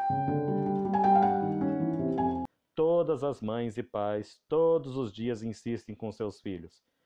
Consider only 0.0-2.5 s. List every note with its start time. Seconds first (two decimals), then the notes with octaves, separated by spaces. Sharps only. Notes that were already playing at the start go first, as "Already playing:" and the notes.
Already playing: G5
0.10 C#3
0.28 D3
0.48 G3
0.66 G3
0.85 G3
0.94 G#5
1.04 G3 G5
1.15 F5
1.22 G2 F#5
1.42 D#3
1.61 C#4
1.80 E3
1.99 C3
2.18 F2 G#5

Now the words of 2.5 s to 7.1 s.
todas as mães e pais todos os dias insistem com seus filhos.